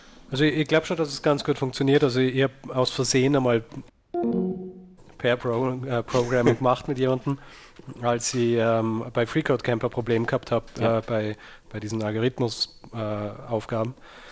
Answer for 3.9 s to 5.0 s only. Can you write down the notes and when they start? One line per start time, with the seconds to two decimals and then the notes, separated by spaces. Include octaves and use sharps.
4.14 F4
4.23 A#3
4.33 F#3